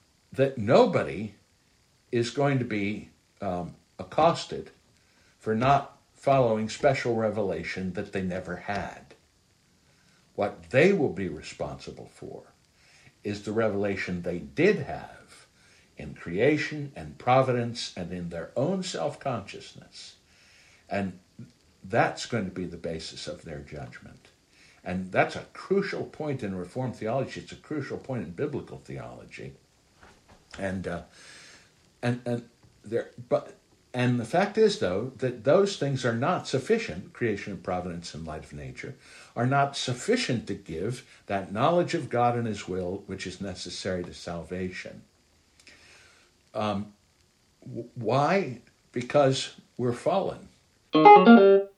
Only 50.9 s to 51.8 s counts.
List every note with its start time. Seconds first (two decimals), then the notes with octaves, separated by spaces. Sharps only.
50.95 D#3
51.05 G#4
51.16 F#3
51.26 A#3
51.37 G3